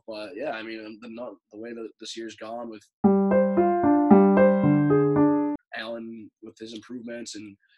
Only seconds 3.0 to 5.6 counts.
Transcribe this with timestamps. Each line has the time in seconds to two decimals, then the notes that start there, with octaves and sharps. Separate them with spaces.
3.04 G3
3.31 C5
3.57 F4
3.83 D4
4.11 G3
4.37 C5
4.63 D3
4.90 G#4
5.16 D4